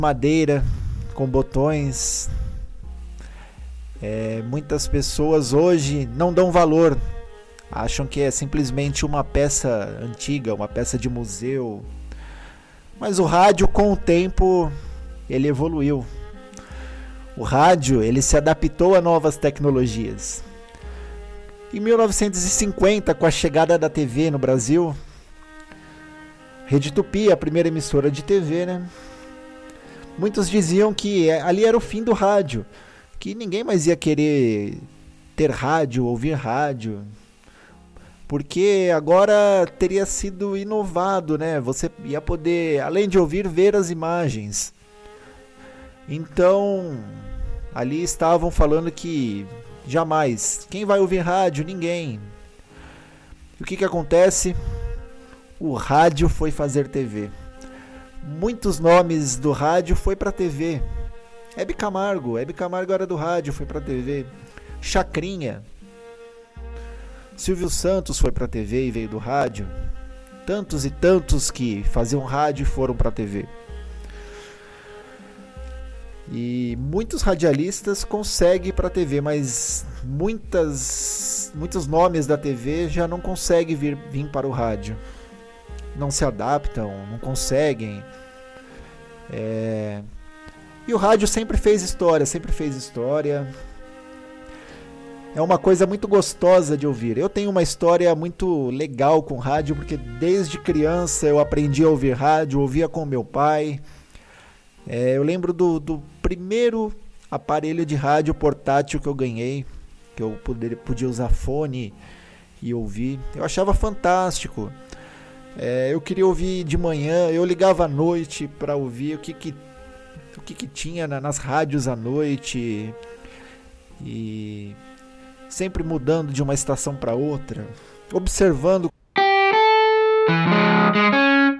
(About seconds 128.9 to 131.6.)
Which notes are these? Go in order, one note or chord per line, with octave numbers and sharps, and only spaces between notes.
G4
A4
E3
F3 G#3
G#3
C#4